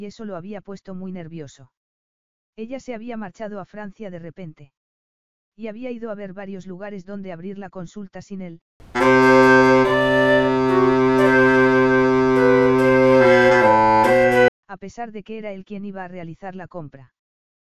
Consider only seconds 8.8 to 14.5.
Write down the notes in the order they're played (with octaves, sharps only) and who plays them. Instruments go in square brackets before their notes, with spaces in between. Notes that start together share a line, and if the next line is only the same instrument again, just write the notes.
[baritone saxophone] B2
[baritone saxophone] C3 [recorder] C5
[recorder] C5
C5
C5
[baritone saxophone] C3 [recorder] D5
[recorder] F#4
D5
C5
B4
C5
[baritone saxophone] B2
B2
A2
[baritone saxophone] B2 [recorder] C5
[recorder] B4